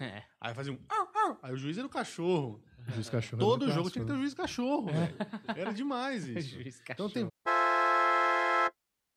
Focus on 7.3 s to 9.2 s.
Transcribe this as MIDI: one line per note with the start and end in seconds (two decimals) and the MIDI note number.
7.46 8.67 65
7.46 8.67 69
7.46 8.67 72
7.46 8.67 76
7.46 8.67 80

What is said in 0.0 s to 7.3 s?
É. Aí fazia um. "Au, au", Aí o juiz era o cachorro. Juiz cachorro Todo jogo tinha que ter né? um juiz cachorro, velho. Era demais isso. Juiz Então tem cachorro.